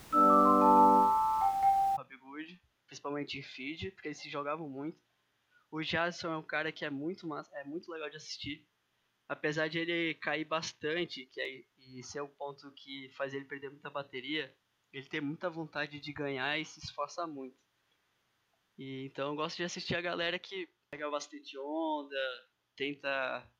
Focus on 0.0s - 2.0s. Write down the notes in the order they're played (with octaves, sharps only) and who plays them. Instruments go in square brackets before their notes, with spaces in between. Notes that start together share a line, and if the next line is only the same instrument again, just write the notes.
[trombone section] G3 B3 D4 [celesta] E6
[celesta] D6
C6
A5
A5
G5
G5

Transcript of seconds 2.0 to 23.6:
Hobgood, principalmente em feed, porque eles se jogavam muito. O Jadson é um cara que é muito massa, é muito legal de assistir. Apesar de ele cair bastante, que é, e ser um ponto que faz ele perder muita bateria, ele tem muita vontade de ganhar e se esforça muito. E, então eu gosto de assistir a galera que pega bastante onda, tenta